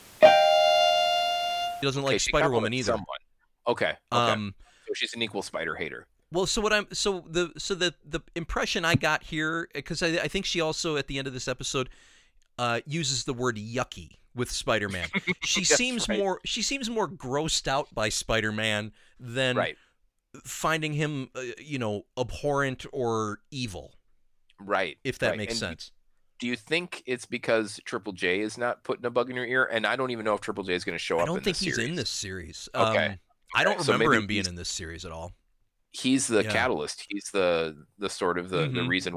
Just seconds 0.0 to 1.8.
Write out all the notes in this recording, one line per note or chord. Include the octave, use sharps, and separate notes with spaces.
D#5 F5 G5